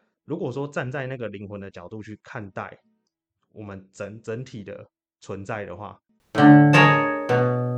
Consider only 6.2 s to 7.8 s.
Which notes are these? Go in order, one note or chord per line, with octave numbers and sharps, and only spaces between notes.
A2 D3
G#4 A#4 C#5 D#5 A5
B2